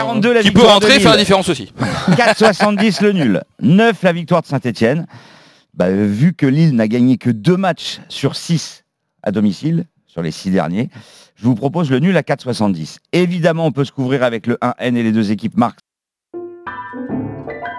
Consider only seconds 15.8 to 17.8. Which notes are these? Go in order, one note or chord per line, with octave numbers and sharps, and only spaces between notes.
F4
B5 D6 E6 F#6 G6 A6
B3 C#4
D2 A2 C#3 A3 C4
D5 A6 B6
F5 B5 F#6 G6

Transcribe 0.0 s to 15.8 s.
hein. 1,42 la Qui peut victoire de rentrer, Lille. faire la différence aussi. 4,70 le nul. 9 la victoire de Saint-Etienne. Bah, vu que Lille n'a gagné que deux matchs sur 6 à domicile, sur les 6 derniers, je vous propose le nul à 4,70. Évidemment, on peut se couvrir avec le 1N et les deux équipes marquent.